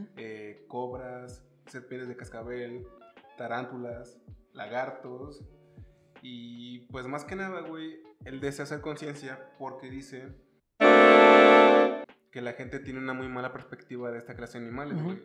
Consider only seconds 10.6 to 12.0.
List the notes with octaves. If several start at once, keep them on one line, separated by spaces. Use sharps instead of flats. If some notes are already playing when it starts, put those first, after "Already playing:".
A3 A#3 C4 D4 F#4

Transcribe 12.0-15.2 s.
que la gente tiene una muy mala perspectiva de esta clase de animales, güey.